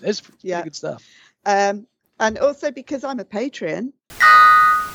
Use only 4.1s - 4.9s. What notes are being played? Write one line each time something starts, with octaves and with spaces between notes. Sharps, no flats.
D#6 F#6 A#6 B6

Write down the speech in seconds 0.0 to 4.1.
did. It's Yeah. good stuff. Um, and also because I'm a Patreon,